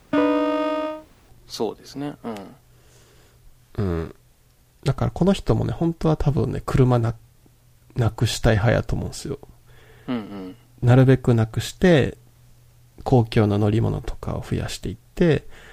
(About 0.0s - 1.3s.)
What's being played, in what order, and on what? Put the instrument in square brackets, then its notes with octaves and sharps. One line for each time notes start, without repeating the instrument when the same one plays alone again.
[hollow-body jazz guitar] D4 B4 [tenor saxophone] D#4